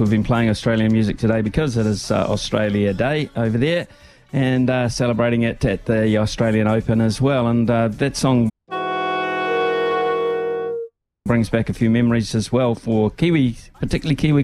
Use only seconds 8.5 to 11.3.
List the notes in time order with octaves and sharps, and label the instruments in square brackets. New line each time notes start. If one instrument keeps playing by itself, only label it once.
[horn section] G#2 E3 F#4
[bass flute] A#4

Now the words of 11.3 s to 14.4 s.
brings back a few memories as well for Kiwi, particularly Kiwi